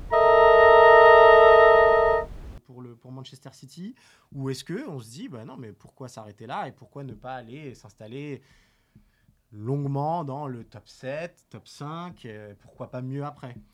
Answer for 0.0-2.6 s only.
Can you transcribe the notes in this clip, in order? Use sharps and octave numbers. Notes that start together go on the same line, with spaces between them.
A4 A#4 D#5 E5 A#5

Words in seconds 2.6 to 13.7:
pour, le, pour Manchester City? Ou est-ce que on se dit, bah non, mais pourquoi s'arrêter là et pourquoi ne pas aller s'installer longuement dans le top 7, top 5 Pourquoi pas mieux après?